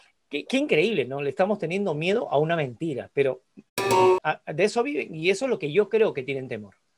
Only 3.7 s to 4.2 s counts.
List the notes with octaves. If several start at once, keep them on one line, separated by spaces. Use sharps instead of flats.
G3
F#3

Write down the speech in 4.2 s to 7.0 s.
de eso viven y eso es lo que yo creo que tienen temor.